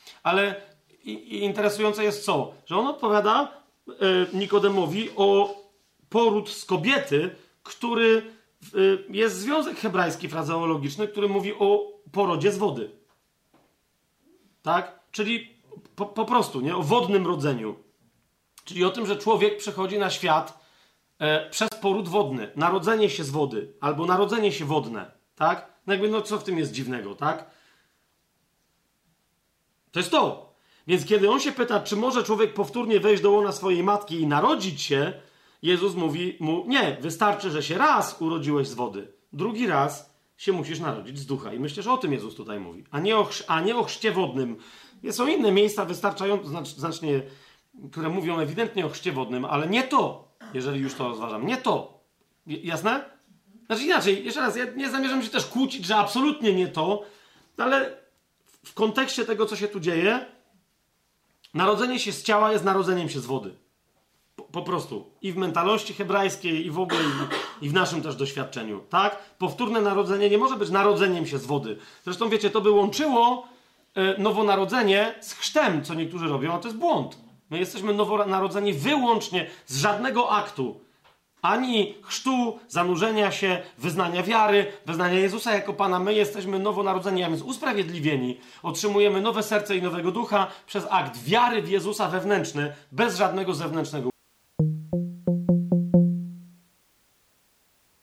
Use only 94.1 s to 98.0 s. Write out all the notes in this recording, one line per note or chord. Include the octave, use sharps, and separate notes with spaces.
D#3
F3
F3
F3
F3
F3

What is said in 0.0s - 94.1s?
Ale i, i interesujące jest co? Że on odpowiada y, Nikodemowi o poród z kobiety, który y, jest związek hebrajski frazeologiczny, który mówi o porodzie z wody. Tak? Czyli po, po, prostu, nie? O wodnym rodzeniu. Czyli o tym, że człowiek przychodzi na świat e, przez poród wodny. Narodzenie się z wody. Albo narodzenie się wodne. Tak? No jakby, no co w tym jest dziwnego, tak? To jest to. Więc kiedy on się pyta, czy może człowiek powtórnie wejść do łona swojej matki i narodzić się, Jezus mówi mu, nie, wystarczy, że się raz urodziłeś z wody. Drugi raz się musisz narodzić z ducha. I myślę, że o tym Jezus tutaj mówi, a nie o, a nie o chrzcie wodnym. Są inne miejsca wystarczające, znacznie, które mówią ewidentnie o chrzcie wodnym, ale nie to, jeżeli już to rozważam. Nie to. Jasne? Znaczy inaczej, jeszcze raz, ja nie zamierzam się też kłócić, że absolutnie nie to, ale w kontekście tego, co się tu dzieje, narodzenie się z ciała jest narodzeniem się z wody. Po, prostu. I w mentalności hebrajskiej, i w ogóle, i, i, w naszym też doświadczeniu. Tak? Powtórne narodzenie nie może być narodzeniem się z wody. Zresztą, wiecie, to by łączyło y, nowonarodzenie z chrztem, co niektórzy robią, a to jest błąd. My jesteśmy nowonarodzeni wyłącznie z żadnego aktu ani chrztu, zanurzenia się, wyznania wiary, wyznania Jezusa jako Pana. My jesteśmy nowonarodzeni, a więc usprawiedliwieni. Otrzymujemy nowe serce i nowego ducha przez akt wiary w Jezusa wewnętrzny, bez żadnego zewnętrznego